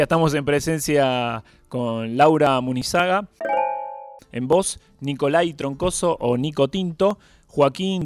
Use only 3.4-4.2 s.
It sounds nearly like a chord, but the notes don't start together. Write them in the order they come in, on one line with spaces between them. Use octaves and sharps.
E5 C#5 G#5 C5 A5